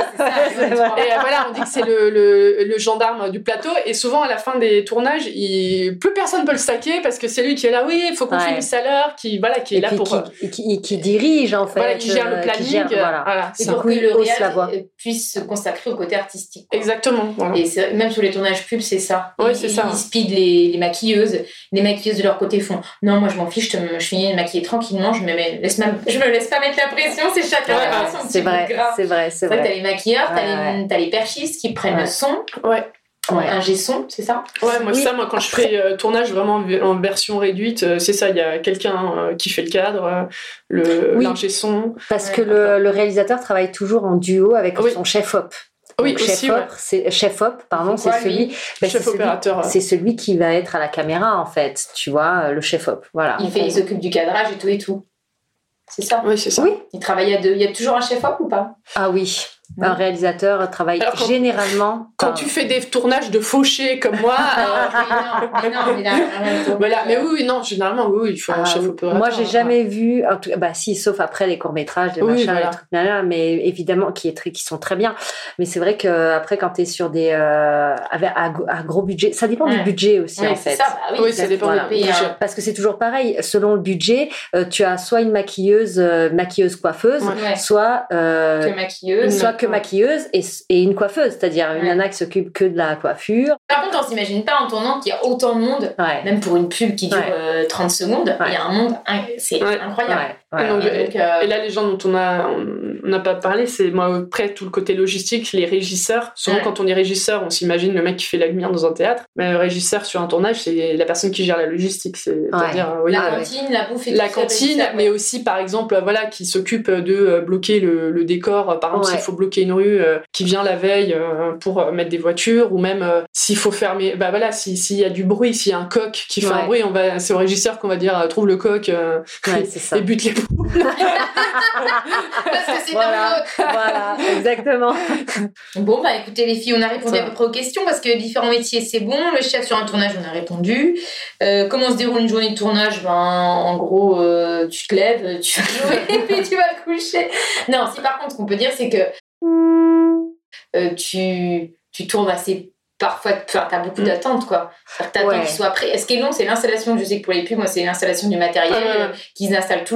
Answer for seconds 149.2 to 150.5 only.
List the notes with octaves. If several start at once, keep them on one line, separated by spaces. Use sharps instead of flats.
E4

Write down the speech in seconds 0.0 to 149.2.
Et euh, voilà, on dit que c'est le, le, le gendarme du plateau. Et souvent, à la fin des tournages, il... plus personne peut le stacker parce que c'est lui qui est là, oui, il faut qu'on Ouais. finisse à l'heure, qui, voilà, qui est Et là pour. euh, qui, qui, qui dirige en fait. voilà, qui gère le euh, planning. gère- voilà. voilà, Et c'est- pour que Oui, le euh, puisse se consacrer au côté artistique. quoi. Exactement. Voilà. Et même sur les tournages pubs, c'est ça. Ils- c'est ça. Ils speed les, les maquilleuses. Les maquilleuses de leur côté font Non, moi je m'en fiche, je, te- je finis de maquiller tranquillement, je me, mets, laisse ma- je me laisse pas mettre la pression, c'est chacun Ouais, C'est vrai, c'est vrai, c'est vrai t'as les maquilleurs, t'as Ouais, les, perchistes qui prennent Ouais. le son, Ouais. Ouais. un G-son, c'est ça? Ouais, moi, Oui, ça, moi, quand je fais euh, tournage vraiment en, version réduite, euh, c'est ça, il y a quelqu'un euh, qui fait le cadre, euh, le Oui. son. Parce Ouais, que le, le réalisateur travaille toujours en duo avec Oui. son chef op. Oui, Donc, aussi, chef ouais. op, c'est chef op, pardon, C'est celui, ben, c'est Chef celui- opérateur. c'est celui qui va être à la caméra en fait, tu vois, le chef op. Voilà. Il, fait, il s'occupe du cadrage et tout et tout. C'est ça? Oui, c'est ça. Oui. Il travaille à deux. Il y a toujours un chef-op ou pas? Ah oui. Un réalisateur travaille Alors, quand- généralement. Quand par- tu fais des tournages de fauchés comme moi, euh, mais non, mais non, mais là, arrête. voilà. Mais oui, oui, non, généralement, oui, oui, il faut un Ah, chef opérateur. Moi, j'ai jamais vu, en tout- bah si, sauf après les courts métrages, les Oui, machins, voilà. les trucs, là, là, mais évidemment qui est très, qui sont très bien. Mais c'est vrai que après, quand t'es sur des euh, avec à, à gros budget, ça dépend Ouais. du budget aussi Ouais, en fait. ça, bah oui, Oui, ça dépend Voilà. du budget. Parce que c'est toujours pareil, selon le budget, euh, tu as soit une maquilleuse, euh, maquilleuse coiffeuse, Ouais. soit euh, maquilleuse. soit que maquilleuse et, et une coiffeuse, c'est-à-dire une Ouais. nana qui s'occupe que de la coiffure. Par contre, on s'imagine pas en tournant qu'il y a autant de monde, Ouais. même pour une pub qui dure Ouais. euh, 30 secondes, Ouais. il y a un monde, c'est Ouais. incroyable. Ouais, Et donc, ouais. Et donc, euh, Et là, les gens dont on a, on n'a pas parlé, c'est moi après tout le côté logistique, les régisseurs. Souvent, Ouais. quand on est régisseur, on s'imagine le mec qui fait la lumière dans un théâtre. Mais le régisseur sur un tournage, c'est la personne qui gère la logistique. C'est-à-dire, euh, oui, la Ah, ouais. cantine, la bouffe et tout la cantine, ça, mais aussi par exemple, voilà, qui s'occupe de euh, bloquer le, le décor. Par exemple, Ouais. s'il faut bloquer une rue, euh, qui vient la veille euh, pour euh, mettre des voitures, ou même euh, s'il faut fermer, bah voilà, si- s'il y a du bruit, s'il y a un coq qui fait Ouais. un bruit, on va, c'est au régisseur qu'on va dire euh, trouve le coq euh, Ouais, c'est ça. et bute les Parce que c'est Voilà, voilà, exactement. Bon, bah écoutez, les filles, on a répondu à peu près aux questions parce que différents métiers, c'est bon. Le chef sur un tournage, on a répondu. Euh, comment se déroule une journée de tournage? Ben, en gros, euh, tu te lèves, tu vas jouer et puis tu vas te coucher. Non, si par contre, ce qu'on peut dire, c'est que